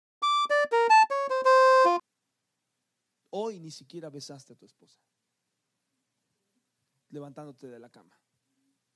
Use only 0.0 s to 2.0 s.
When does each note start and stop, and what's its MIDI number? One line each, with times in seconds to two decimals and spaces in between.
0.22 0.45 86
0.50 0.64 74
0.72 0.87 70
0.90 1.03 81
1.11 1.27 73
1.30 1.41 72
1.45 1.85 72
1.85 1.96 65